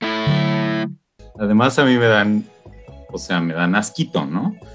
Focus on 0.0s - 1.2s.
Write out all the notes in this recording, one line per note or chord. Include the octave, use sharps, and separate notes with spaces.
A3 E4
D3 F#3